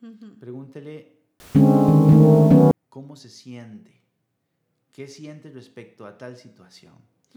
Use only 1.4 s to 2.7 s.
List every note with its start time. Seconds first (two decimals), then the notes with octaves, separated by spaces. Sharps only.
1.55 D3 G#3 C4 C#4
1.88 D#3
2.09 D#3 A3
2.50 F#3 B3 C#4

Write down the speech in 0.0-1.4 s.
pregúntele